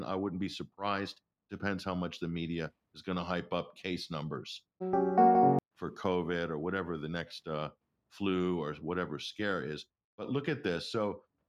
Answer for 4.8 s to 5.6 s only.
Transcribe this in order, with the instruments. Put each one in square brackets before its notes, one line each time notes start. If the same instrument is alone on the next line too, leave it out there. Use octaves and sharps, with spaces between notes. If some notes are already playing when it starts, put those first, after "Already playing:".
Already playing: [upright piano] F#3
[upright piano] C#4 [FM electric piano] G4
[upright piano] A#3 [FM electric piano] F#4
[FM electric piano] F#4
[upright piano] C#3